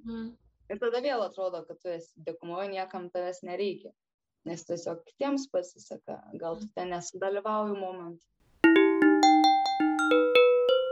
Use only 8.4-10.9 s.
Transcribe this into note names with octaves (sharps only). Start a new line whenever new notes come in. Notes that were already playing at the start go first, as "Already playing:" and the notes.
E4
G4
D#4
G5
G5
G5
D#4
F6
B4
B4
C5